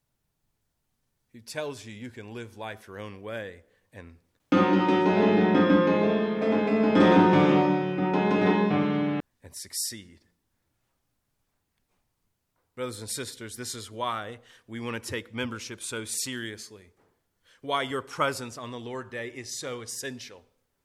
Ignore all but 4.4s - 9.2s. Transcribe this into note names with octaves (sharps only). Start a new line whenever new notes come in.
F3
F#3
F#3
F#3
G#3
A3
G#3
F#3
F3
F3
G#3
A3
A3
G#3
A3
G#3
F3
F#3
F#3
F3
D3
F#3
F#3
G#3
G#3
F#3
G#3
D3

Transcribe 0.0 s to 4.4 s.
who tells you you can live life your own way and,